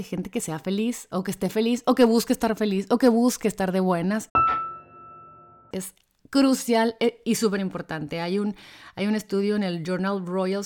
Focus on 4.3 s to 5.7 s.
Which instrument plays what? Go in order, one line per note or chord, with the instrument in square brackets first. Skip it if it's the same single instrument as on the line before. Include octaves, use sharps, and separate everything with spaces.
[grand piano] E6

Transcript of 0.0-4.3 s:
gente que sea feliz o que esté feliz o que busque estar feliz o que busque estar de buenas